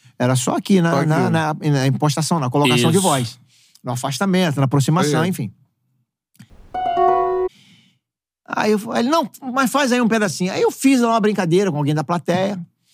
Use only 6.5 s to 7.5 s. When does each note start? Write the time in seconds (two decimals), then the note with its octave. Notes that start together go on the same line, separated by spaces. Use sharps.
6.74 F#5
6.86 F5
6.97 F#4
7.08 B4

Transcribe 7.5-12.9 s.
Aí eu falei, ele, não, mas faz aí um pedacinho. Aí eu fiz lá uma brincadeira com alguém da plateia.